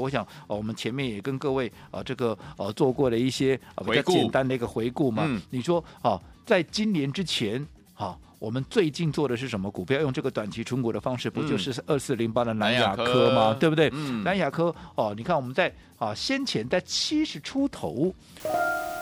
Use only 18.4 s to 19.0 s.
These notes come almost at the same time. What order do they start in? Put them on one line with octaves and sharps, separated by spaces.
D#5 F#5 F5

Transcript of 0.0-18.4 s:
我想，哦，我们前面也跟各位啊、呃，这个呃做过的一些啊、呃、比较简单的一个回顾嘛。嗯你说，哦，在今年之前。好，我们最近做的是什么股票？用这个短期存股的方式，不就是二四零八的南亚科吗？对不对？嗯南亚科哦，你看我们在啊先前在七十出头，